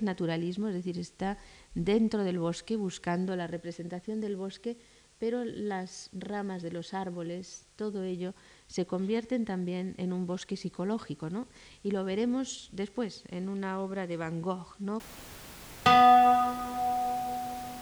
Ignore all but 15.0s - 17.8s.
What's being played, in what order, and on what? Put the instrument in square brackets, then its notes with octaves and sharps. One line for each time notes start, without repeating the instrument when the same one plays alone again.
[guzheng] B3 [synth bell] F#5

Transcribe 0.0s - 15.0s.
naturalismo, es decir, está dentro del bosque buscando la representación del bosque pero las ramas de los árboles, todo ello, se convierten también en un bosque psicológico, ¿no? Y lo veremos después en una obra de Van Gogh, ¿no?